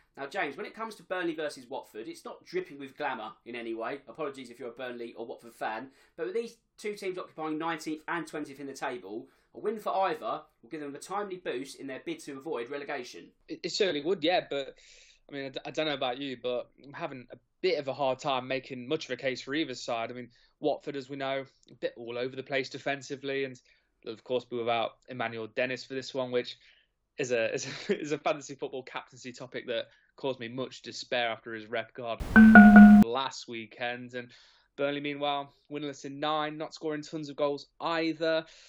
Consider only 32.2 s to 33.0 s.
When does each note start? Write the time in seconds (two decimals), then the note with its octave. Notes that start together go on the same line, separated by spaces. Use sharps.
32.36 A3
32.55 G#3
32.76 G#3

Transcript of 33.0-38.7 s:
last weekend. And Burnley, meanwhile, winless in nine, not scoring tons of goals either.